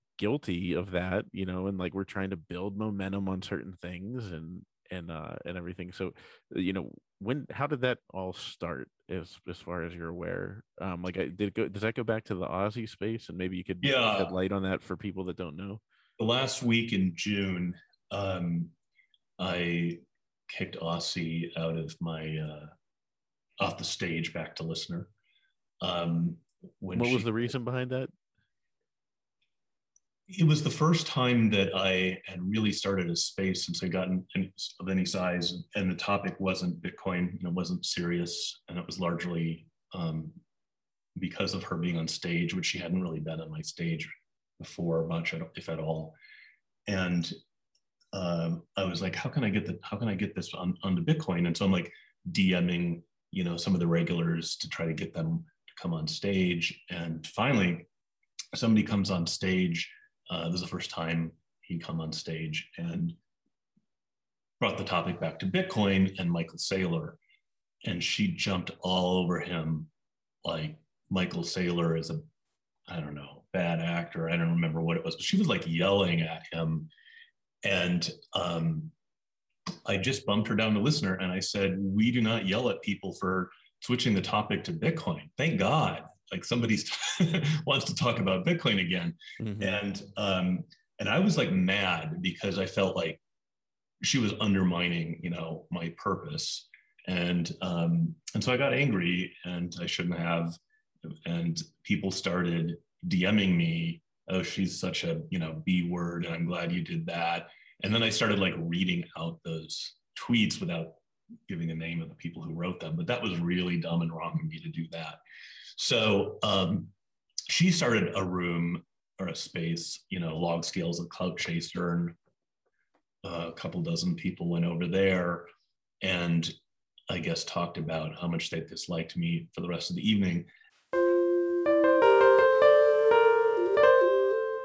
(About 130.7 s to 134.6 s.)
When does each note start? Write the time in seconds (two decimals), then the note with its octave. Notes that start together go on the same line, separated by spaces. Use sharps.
130.93 F4 C5
131.65 E4 D5
131.84 C5
132.01 G4 A#4
132.21 C5
132.38 A4 C5
132.62 D5
133.11 A#4
133.57 F4
133.66 G4
133.75 A4 D5
133.83 A#4 C5
134.01 F4
134.07 G4
134.31 A4